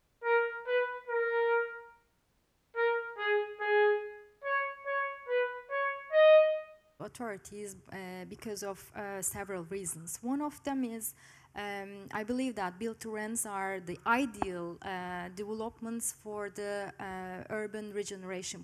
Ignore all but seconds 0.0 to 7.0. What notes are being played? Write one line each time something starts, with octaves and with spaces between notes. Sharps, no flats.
A#4
B4
A#4
A#4
G#4
G#4
C#5
C#5
B4
C#5
D#5